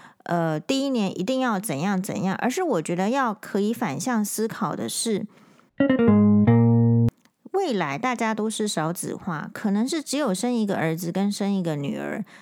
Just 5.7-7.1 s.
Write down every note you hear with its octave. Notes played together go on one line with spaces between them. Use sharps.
C#4
C4
A#3
G#2 G#3
A#2 A#3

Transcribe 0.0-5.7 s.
呃，第一年一定要怎样怎样，而是我觉得要可以反向思考的是，